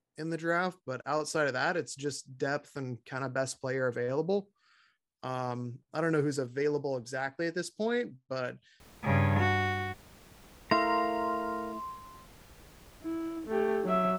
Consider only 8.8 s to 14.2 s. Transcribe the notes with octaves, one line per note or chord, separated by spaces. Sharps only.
G2 C#3
F#4
A3 E4 A#4 F5 A#5 C6
E4
A3 G4
F#3 E5